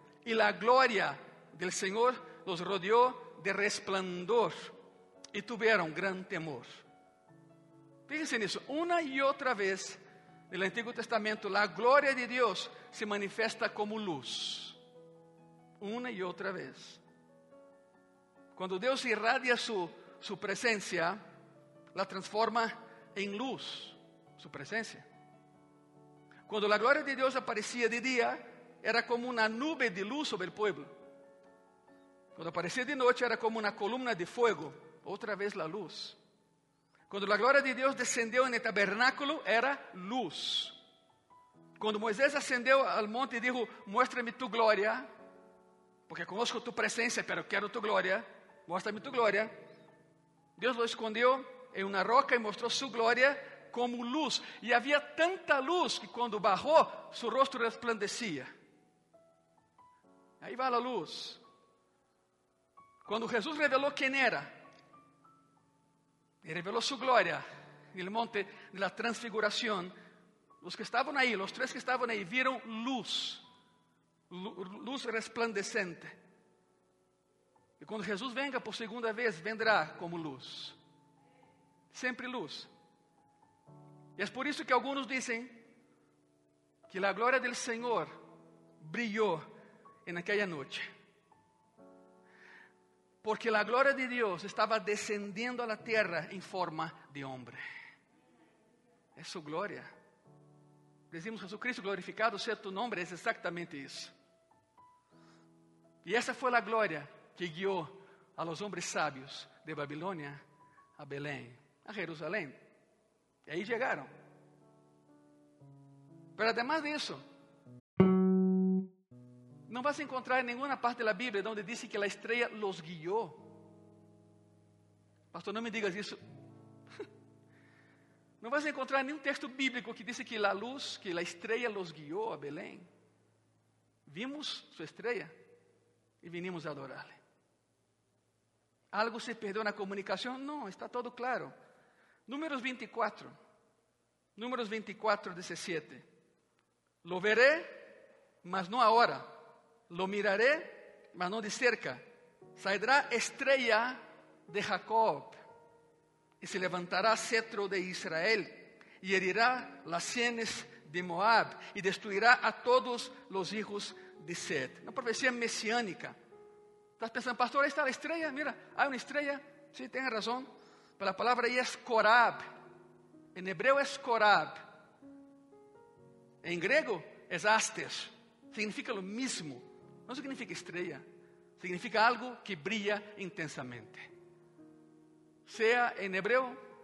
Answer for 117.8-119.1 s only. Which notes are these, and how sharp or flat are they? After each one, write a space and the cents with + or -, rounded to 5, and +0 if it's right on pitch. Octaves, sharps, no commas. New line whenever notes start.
F#3 +25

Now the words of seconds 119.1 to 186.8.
não vas a encontrar em nenhuma parte da Bíblia onde diz que a estrela los guiou. Pastor, não me digas isso. Não vas a encontrar nenhum texto bíblico que diz que a luz, que a estrela los guiou a Belém. Vimos sua estrela e vinimos a adorá-la. Algo se perdeu na comunicação? Não, está todo claro. Números 24. Números 24, 17. Lo veré, mas não agora. Lo miraré, mas não de cerca. Sairá estrela de Jacob e se levantará cetro de Israel e herirá las sienes de Moab e destruirá a todos os hijos de Seth. Uma profecia messiânica. Estás pensando, pastor, ahí está la estrella, mira, hay una estrella. Sí, tienes razón. Pero la palabra ahí es Korab. En hebreo es Korab. En griego es Astes. Significa lo mismo. No significa estrella. Significa algo que brilla intensamente. Sea en hebreo,